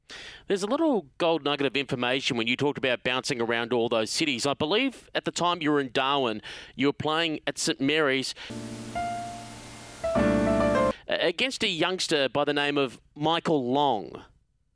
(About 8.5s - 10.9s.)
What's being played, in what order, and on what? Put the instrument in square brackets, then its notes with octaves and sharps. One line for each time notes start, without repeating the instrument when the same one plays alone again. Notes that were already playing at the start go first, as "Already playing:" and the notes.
Already playing: [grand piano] A#2 A3 D4
F5
E5
C2 A#2 A3 D4 D5
E5
D5
C5